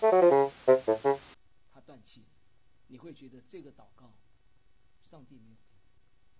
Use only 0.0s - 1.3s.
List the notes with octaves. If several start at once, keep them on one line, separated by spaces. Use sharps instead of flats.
A3
F#3
F3
C#3
C3
A2
C#3